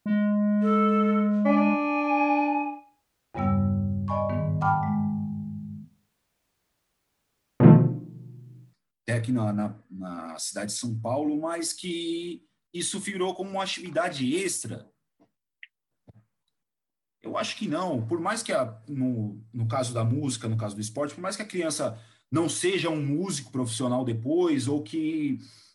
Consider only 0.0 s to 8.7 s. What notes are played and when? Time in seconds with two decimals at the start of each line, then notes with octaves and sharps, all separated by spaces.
0.06 G#3
0.62 A4
1.46 D4 G#5
3.35 E2 G2 C#3 G3 B3 E6
4.08 D5 D#5 G#5 B5 C#6
4.29 G#2 D#3 B3
4.61 F#5 G5 A5 B5 D6 F6
4.83 G#3
7.60 B2 D3 D#3 F3 A3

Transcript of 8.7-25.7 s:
até aqui na, na, na cidade de São Paulo, mas que isso virou como uma atividade extra? Eu acho que não. Por mais que, a, no, no caso da música, no caso do esporte, por mais que a criança não seja um músico profissional depois, ou que